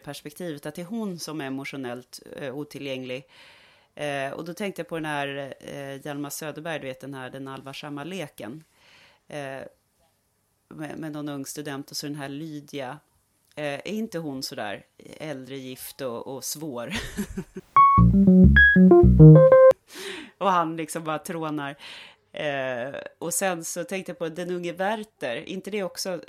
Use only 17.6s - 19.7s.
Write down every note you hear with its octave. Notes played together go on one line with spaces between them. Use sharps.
C#6
A#1
G3
F#3
C#2
G#6
F#3
F4
B1
D#3
C5
C5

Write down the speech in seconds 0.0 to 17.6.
perspektivet att det är hon som är emotionellt eh, otillgänglig. Eh, och då tänkte jag på den här eh, Hjalmar Söderberg, du vet den här Den allvarsamma leken. Eh, med, med någon ung student och så den här Lydia. Eh, är inte hon sådär äldre, gift och, och svår?